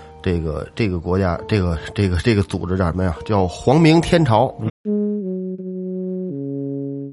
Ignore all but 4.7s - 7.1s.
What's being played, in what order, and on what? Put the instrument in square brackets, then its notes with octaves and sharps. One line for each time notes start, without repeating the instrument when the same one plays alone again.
[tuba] G#3
F#3
F#3
C#3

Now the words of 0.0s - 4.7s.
这个这个国家，这个这个这个组织叫什么呀？叫皇明天朝，